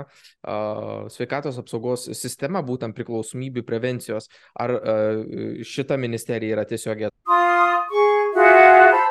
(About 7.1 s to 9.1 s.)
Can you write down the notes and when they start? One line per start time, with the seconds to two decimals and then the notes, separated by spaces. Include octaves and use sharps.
7.27 F4 C6 D#6
7.91 G#4 C#6
8.34 F4 F#4 G#4 E5
8.91 C5 A5 B5 E6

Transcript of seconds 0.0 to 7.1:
uh, sveikatos apsaugos sistema, būtent priklausomybių prevencijos. Ar uh, šita ministerija yra tiesiogiai